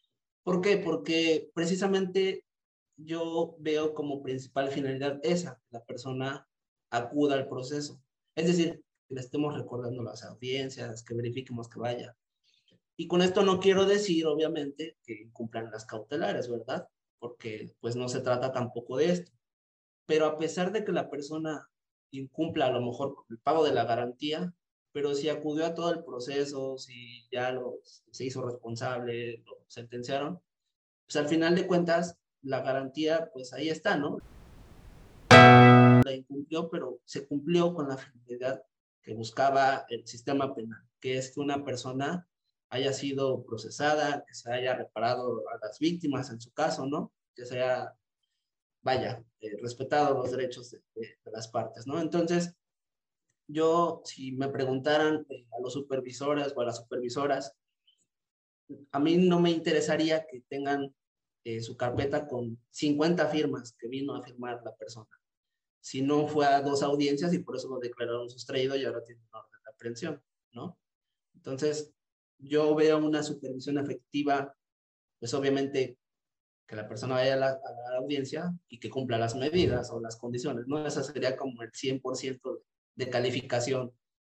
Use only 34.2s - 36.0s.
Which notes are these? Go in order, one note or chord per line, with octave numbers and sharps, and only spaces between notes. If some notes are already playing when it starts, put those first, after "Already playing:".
B2 E5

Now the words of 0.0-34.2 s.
¿Por qué? Porque precisamente yo veo como principal finalidad esa, la persona acuda al proceso. Es decir, que le estemos recordando las audiencias, que verifiquemos que vaya. Y con esto no quiero decir, obviamente, que incumplan las cautelares, ¿verdad? Porque pues no se trata tampoco de esto. Pero a pesar de que la persona incumpla a lo mejor el pago de la garantía, pero si acudió a todo el proceso, si ya lo, se hizo responsable, lo sentenciaron, pues al final de cuentas, la garantía, pues ahí está, ¿no?